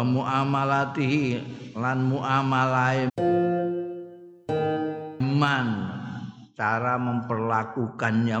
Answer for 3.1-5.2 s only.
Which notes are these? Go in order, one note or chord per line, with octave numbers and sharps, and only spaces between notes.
F3
D#3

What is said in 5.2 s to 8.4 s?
man cara memperlakukannya